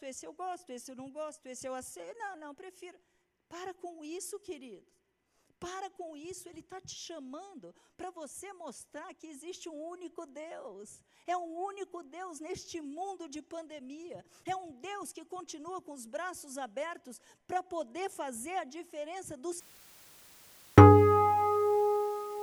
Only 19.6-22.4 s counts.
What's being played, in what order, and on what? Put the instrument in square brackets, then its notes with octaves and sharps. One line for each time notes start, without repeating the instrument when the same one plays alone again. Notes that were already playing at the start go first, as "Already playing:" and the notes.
[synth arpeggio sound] G2 [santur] G#4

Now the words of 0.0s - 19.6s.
Esse eu gosto, esse eu não gosto, esse eu aceito. Não, não, prefiro. Para com isso, queridos. Para com isso, Ele está te chamando para você mostrar que existe um único Deus. É um único Deus neste mundo de pandemia. É um Deus que continua com os braços abertos para poder fazer a diferença dos